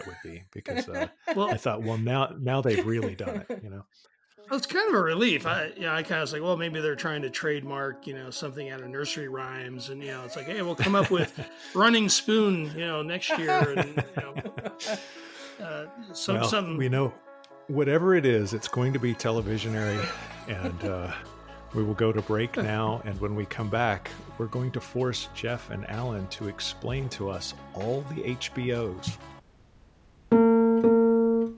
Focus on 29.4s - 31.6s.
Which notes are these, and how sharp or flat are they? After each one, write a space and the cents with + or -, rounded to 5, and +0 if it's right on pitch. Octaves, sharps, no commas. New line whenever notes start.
A#3 -40
A#3 -35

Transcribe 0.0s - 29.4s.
it would be because uh, i thought well now now they've really done it you know it's kind of a relief. I, yeah, I kind of was like, well, maybe they're trying to trademark, you know, something out of nursery rhymes, and you know, it's like, hey, we'll come up with running spoon, you know, next year, and you know, uh, some well, something. we know whatever it is it's going to be televisionary and uh, we will go to break now and when we come back we're going to force jeff and alan to explain to us all the hbos